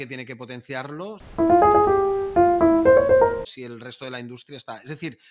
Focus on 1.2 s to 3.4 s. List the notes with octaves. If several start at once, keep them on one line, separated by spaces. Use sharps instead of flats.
E4
F4
G#4
G#4
G4
F4
E4
C5
C#5
C5
A#4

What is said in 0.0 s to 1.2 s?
que tiene que potenciarlo